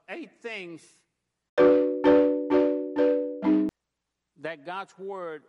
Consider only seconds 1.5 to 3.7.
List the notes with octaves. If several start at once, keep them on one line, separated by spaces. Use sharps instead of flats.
D4 F#4 B4 D5
D4 F#4 B4 D5
D4 F#4 B4 D5
D4 F#4 B4 D5
G3 C4 D#4 G#4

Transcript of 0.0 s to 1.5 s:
eight things